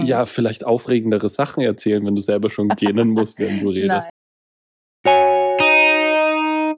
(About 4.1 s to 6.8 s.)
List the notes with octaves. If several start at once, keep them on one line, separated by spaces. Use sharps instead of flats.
F#4 C#5 G#5
D#4